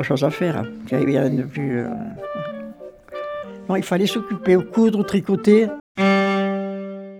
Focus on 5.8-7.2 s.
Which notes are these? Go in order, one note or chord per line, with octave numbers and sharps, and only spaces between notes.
G3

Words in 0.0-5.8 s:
chose à faire. Qu'il n'y avait rien de plus. euh. Non, il fallait s'occuper, coudre, tricoter,